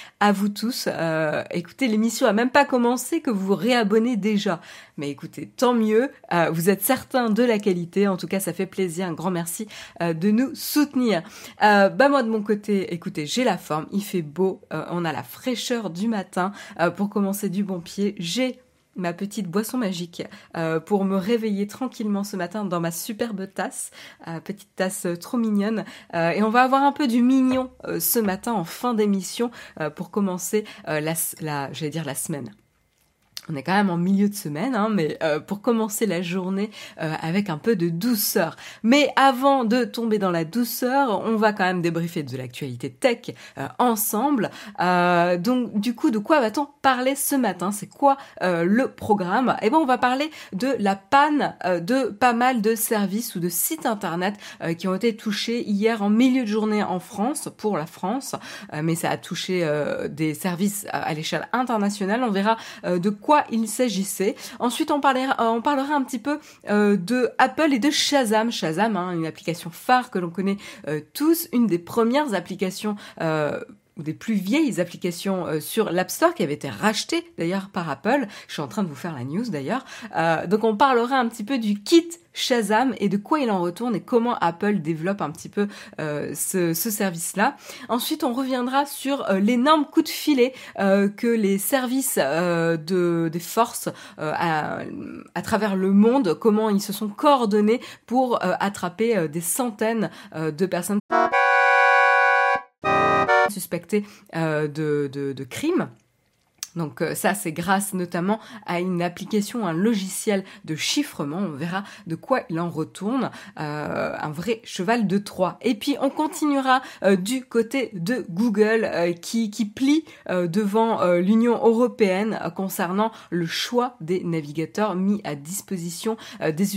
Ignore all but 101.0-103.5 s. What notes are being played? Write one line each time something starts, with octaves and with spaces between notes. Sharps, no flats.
A#3 E4 F#4
B4 C#5 F#5 G5
F2 A2 D3 G4 D#5 D#6
F#4 A#4 D5 F#5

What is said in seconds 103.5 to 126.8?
suspectées de, de, de crimes. Donc euh, ça, c'est grâce notamment à une application, un logiciel de chiffrement. On verra de quoi il en retourne. Euh, un vrai cheval de Troie. Et puis on continuera euh, du côté de Google qui, qui plie devant l'Union européenne concernant le choix des navigateurs mis à disposition des